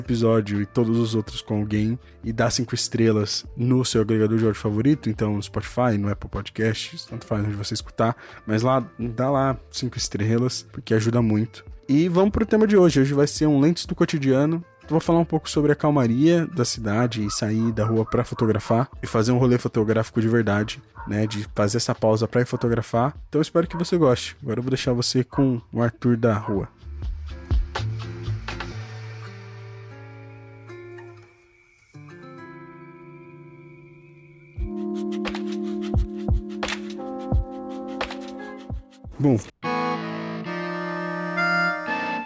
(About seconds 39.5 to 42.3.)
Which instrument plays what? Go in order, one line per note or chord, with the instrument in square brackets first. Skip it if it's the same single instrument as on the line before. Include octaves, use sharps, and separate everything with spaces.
[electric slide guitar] E3 A3 [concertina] B3 G#5 C#6
[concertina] E4 D#5
[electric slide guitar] F3 [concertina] D#4 D5
[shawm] F5
[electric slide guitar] A#3 C4 D4 [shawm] A5